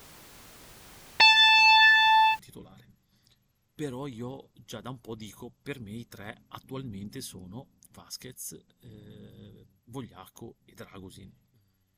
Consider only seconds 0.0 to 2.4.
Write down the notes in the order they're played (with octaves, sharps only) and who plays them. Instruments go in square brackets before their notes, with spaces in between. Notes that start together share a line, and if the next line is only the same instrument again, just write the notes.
[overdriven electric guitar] A5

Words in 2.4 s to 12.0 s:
titolare, però io già da un po' dico, per me i tre attualmente sono Vasquez, eh, Vogliacco e Dragosin.